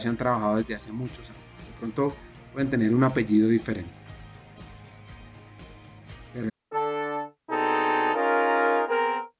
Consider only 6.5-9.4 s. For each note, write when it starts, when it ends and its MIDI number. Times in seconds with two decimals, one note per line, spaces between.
6.72 7.23 50
6.72 7.23 62
6.72 7.23 69
7.50 8.14 47
7.50 8.14 60
7.50 8.14 62
7.50 8.14 63
7.50 8.14 68
7.50 8.14 69
8.15 8.83 61
8.15 8.83 63
8.15 8.83 65
8.15 8.83 68
8.15 8.83 70
8.88 9.18 59
8.88 9.18 60
8.88 9.18 68
8.88 9.18 70